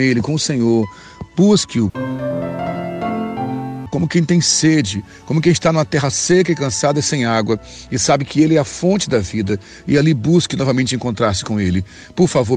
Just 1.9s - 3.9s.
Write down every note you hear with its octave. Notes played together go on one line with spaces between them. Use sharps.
C3 C5
D5
F2
E5
F5
F3 E5
A3 F5
C3 G5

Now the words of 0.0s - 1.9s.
ele, com o Senhor, Busque-o